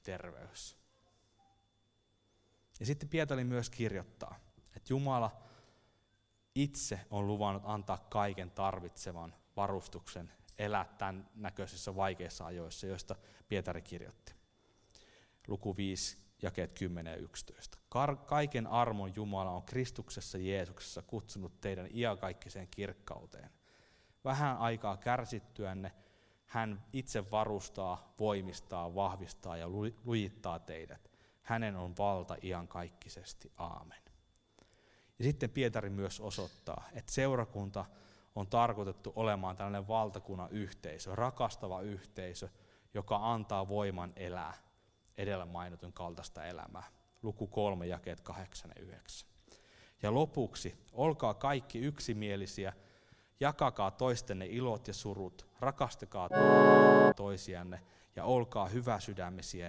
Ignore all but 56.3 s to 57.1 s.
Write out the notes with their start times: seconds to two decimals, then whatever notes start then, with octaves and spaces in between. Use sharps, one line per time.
56.31 B2 D3 G#3 C#5 F#5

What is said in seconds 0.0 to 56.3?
terveys. Ja sitten Pietari myös kirjoittaa, että Jumala itse on luvannut antaa kaiken tarvitsevan varustuksen elää tämän näköisissä vaikeissa ajoissa, joista Pietari kirjoitti. Luku 5, jakeet 10 ja 11. Kaiken armon Jumala on Kristuksessa Jeesuksessa kutsunut teidän iankaikkiseen kirkkauteen. Vähän aikaa kärsittyänne hän itse varustaa, voimistaa, vahvistaa ja lujittaa teidät. Hänen on valta iankaikkisesti. Aamen. Ja sitten Pietari myös osoittaa, että seurakunta on tarkoitettu olemaan tällainen valtakunnan yhteisö, rakastava yhteisö, joka antaa voiman elää edellä mainitun kaltaista elämää. Luku 3, jakeet 8 ja 9. Ja lopuksi, olkaa kaikki yksimielisiä, jakakaa toistenne ilot ja surut, rakastakaa